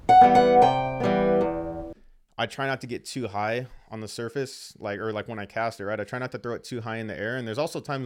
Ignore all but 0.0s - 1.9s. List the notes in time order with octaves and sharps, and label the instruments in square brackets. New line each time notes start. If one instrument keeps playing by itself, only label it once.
[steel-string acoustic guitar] F#5
E3 G3 B3
F#5
C3 G5
E3 G3 B3
E2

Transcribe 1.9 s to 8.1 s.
I try not to get too high on the surface, like or like when I cast it, right? I try not to throw it too high in the air, and there's also times